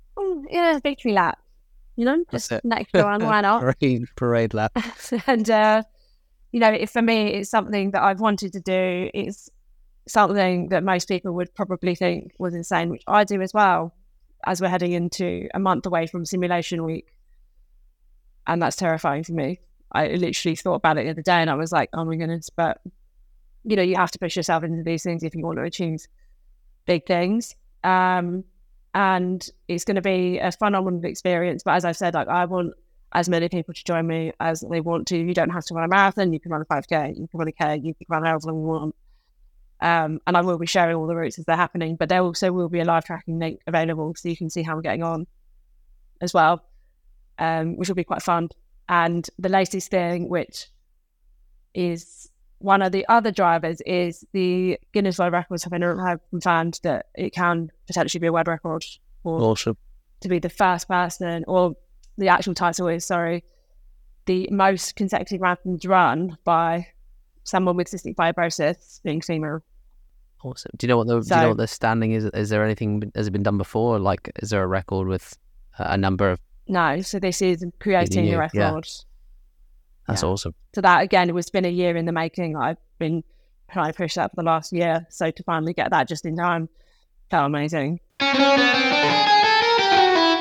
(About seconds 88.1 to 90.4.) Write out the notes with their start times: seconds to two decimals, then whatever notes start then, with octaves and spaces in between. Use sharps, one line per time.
88.21 C#4
88.34 C4
88.39 C#4
88.58 B3
88.74 C4
88.92 D4
89.04 A4
89.10 G#4
89.27 G#4
89.44 A4
89.62 A#4
89.79 G4
89.92 F4
89.97 F#4
90.15 E4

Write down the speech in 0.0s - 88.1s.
Oh, yeah, victory lap. You know, just next one, why not? parade, parade lap. and, uh, you know, it, for me, it's something that I've wanted to do. It's something that most people would probably think was insane, which I do as well, as we're heading into a month away from simulation week and that's terrifying for me. I literally thought about it the other day, and I was like, "Oh my goodness!" But you know, you have to push yourself into these things if you want to achieve big things. Um, and it's going to be a phenomenal experience. But as I've said, like I want as many people to join me as they want to. You don't have to run a marathon. You can run a 5K. You can run a K. You can run however long you want. Um, and I will be sharing all the routes as they're happening. But there also will be a live tracking link available so you can see how I'm getting on as well um, which will be quite fun. And the latest thing, which is one of the other drivers, is the Guinness World Records have, have found that it can potentially be a world record or awesome. to be the first person, or the actual title is, sorry, the most consecutive marathons run by someone with cystic fibrosis being female. Awesome. Do you know what the so, do you know what the standing is? Is there anything has it been done before? Like, is there a record with a number of no, so this is creating the record. Yeah. That's yeah. awesome. So that again, it was been a year in the making. I've been trying to push that for the last year. So to finally get that just in time felt amazing.